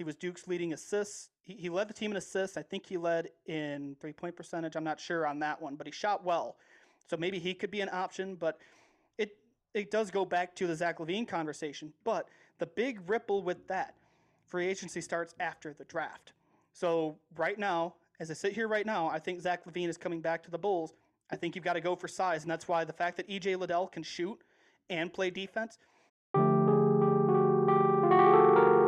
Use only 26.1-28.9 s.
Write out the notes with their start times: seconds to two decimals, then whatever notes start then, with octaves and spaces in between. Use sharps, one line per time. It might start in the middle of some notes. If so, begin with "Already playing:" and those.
26.34 D3 F3 A3 G4
26.68 G#4
27.02 G4
27.29 F#4
27.34 G4
27.68 G4
28.03 F4
28.11 F#4
28.19 G4
28.26 G#4
28.33 A4
28.56 A#4